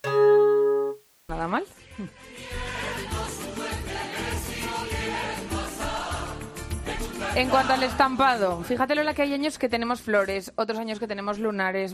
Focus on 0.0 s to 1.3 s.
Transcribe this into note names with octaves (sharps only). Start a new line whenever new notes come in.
C#3 G#4